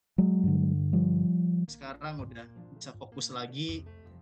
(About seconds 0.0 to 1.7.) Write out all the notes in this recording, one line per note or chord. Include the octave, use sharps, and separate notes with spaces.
F#3 G#3
G2 D3
F3 G3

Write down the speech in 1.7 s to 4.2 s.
sekarang udah bisa fokus lagi